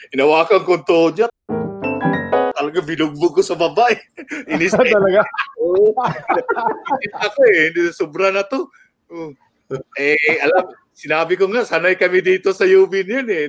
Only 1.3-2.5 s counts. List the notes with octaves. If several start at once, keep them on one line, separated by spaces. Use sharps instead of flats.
E2 A2 E4 A#4
G3
G1 C4 A4 E7
G3 B3 C#4 G5 B5 G#6
F#1 A#6
C4 G#4 B4 C#5 D#5 F#5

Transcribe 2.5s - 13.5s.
Talaga binugbog ko sa babae. Inis na Talaga. Oo. Ako eh. Hindi, Sobra na to. Oo. Eh, alam, sinabi ko nga, sanay kami dito sa UB yun eh.